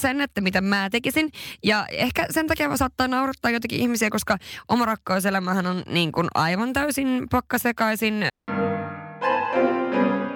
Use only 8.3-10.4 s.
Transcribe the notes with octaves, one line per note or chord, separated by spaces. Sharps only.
G2 D#3
B4 C5 G#5 A5 B5
C4 F4 G4
G3 C#4 G#4 B4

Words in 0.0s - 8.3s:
sen, että mitä mä tekisin. Ja ehkä sen takia saattaa naurattaa jotenkin ihmisiä, koska oma rakkauselämähän on niin kuin aivan täysin pakkasekaisin.